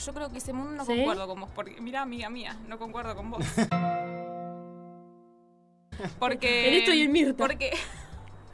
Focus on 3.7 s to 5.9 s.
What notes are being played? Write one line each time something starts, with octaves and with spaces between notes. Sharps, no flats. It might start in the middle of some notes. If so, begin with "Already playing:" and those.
F3 A#3 E6 A#6 C7 E7